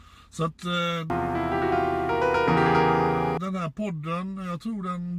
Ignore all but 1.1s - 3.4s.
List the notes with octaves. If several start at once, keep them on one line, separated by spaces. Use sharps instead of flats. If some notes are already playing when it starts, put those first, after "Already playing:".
Already playing: E2 C3 F3 F4
E4
G4
F#4
F4
A#4
B4
A#4
E2 C#3 E3 A#4
G4
G#4
A#4